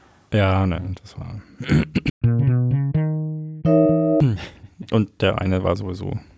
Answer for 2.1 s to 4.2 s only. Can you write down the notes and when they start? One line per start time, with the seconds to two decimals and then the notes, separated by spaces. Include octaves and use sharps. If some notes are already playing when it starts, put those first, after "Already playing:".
2.24 A#2
2.39 C#3
2.47 B2
2.71 C#3
2.94 D#3
3.65 E3 D#4 A#4 C#5 E5
3.89 E3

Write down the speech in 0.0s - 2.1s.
Ja, nein, das war.